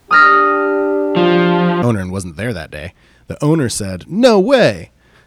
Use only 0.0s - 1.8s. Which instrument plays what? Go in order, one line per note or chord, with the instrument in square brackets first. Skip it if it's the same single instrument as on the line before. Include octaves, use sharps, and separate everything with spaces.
[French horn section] D4 G4 [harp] D#6 F6 A#6
[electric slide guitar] F3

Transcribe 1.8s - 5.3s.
Owner and wasn't there that day. The owner said, "No way."